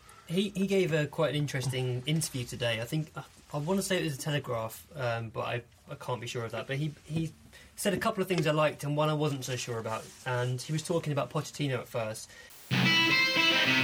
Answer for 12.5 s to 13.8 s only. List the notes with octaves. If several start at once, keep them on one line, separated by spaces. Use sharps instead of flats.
C2 F#2
E4
C5
E4
C4 D#4
C3